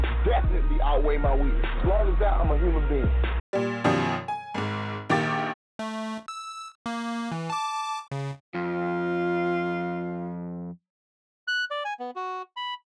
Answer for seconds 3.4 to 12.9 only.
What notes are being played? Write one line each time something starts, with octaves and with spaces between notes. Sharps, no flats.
A#2 G3
F#2 B2 D#3 F3 G3
G#5
G#1 G#2
A#1 D#3 A#3 G4 D6 A6
A3
E6
A#3
E3
A5 D6
C#3
F2 F4
F#6
D5
G#5
B3
F#4
B5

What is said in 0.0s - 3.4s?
definitely outweigh my weaknesses. As long as that, I'm a human being.